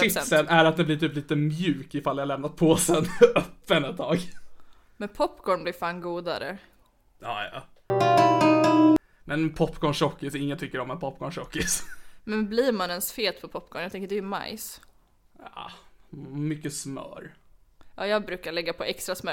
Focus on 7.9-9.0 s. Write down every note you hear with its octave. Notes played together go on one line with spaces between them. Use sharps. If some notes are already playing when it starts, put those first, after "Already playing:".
Already playing: B2 G3 G4
F4
E4
D#4
E4